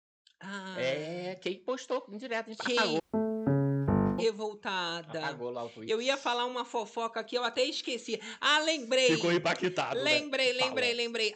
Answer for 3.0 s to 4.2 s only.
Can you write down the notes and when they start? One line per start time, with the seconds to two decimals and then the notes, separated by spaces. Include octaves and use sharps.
3.13 A3
3.47 C#3
3.88 G1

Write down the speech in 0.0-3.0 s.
Ah, É, Kay postou em direto, a gente Que apagou.